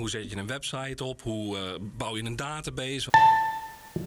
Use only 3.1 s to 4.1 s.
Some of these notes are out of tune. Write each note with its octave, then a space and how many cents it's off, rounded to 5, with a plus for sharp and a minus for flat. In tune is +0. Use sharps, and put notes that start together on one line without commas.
A5 +10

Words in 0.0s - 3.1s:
Hoe zet je een website op. Hoe uh, bouw je een database.